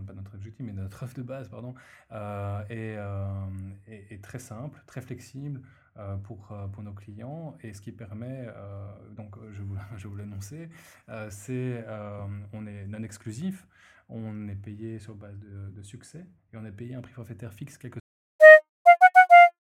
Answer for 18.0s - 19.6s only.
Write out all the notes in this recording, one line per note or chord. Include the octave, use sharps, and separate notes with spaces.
D#5
F5
F#5
F#5
F5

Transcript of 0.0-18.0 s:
pas notre objectif, mais notre offre de base, pardon, euh, euh, est, très simple, très flexible pour, pour nos clients. Et ce qui permet, donc, je vous, je vous l'annoncer, c'est on est non exclusif, on est payé sur base de, succès et on est payé un prix forfaitaire fixe, quel que